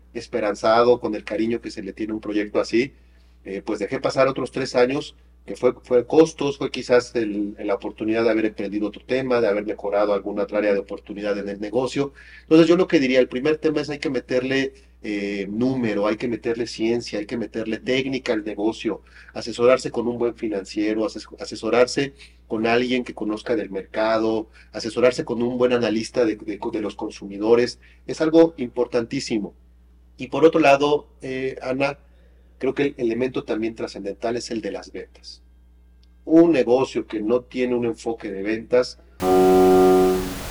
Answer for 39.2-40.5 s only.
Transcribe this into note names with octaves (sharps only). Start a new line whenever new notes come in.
F#2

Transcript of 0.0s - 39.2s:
esperanzado con el cariño que se le tiene a un proyecto así, eh, pues dejé pasar otros tres años que fue, fue costos, fue quizás la oportunidad de haber emprendido otro tema, de haber mejorado alguna otra área de oportunidad en el negocio. Entonces yo lo que diría, el primer tema es hay que meterle eh, número, hay que meterle ciencia, hay que meterle técnica al negocio, asesorarse con un buen financiero, asesorarse con alguien que conozca del mercado, asesorarse con un buen analista de, los consumidores, es algo importantísimo. Y por otro lado, eh, Ana, creo que el elemento también trascendental es el de las ventas. Un negocio que no tiene un enfoque de ventas